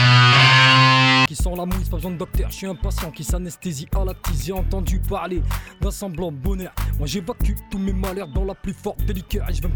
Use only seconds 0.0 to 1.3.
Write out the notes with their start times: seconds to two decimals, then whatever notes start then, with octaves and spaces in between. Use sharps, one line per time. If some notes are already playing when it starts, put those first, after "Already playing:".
Already playing: B2
0.32 C#3
0.37 C3